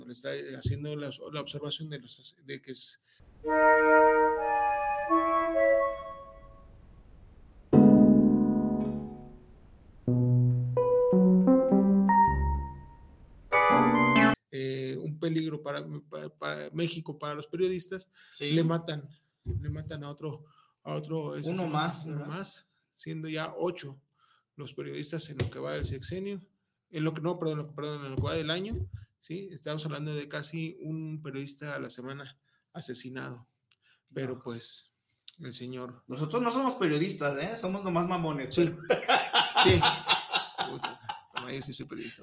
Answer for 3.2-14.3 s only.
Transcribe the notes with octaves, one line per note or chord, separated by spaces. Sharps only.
D#4 A#4
D5 G#5
E4 C#6
C#5 E5
C#6
D2 G#3 B3
B2
B4
F#3
C4
G3
A#5
C#2
G#4 B4 D5 C#7
C3 A#3 B3 D4
C6
A3 C#4